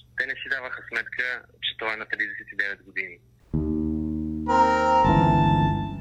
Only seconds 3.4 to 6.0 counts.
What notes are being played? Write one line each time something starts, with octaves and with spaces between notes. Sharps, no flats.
D#2
C4 A#4
G1 C#2 E3 A5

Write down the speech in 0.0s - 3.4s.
Те не си даваха сметка, че той е на 39 години.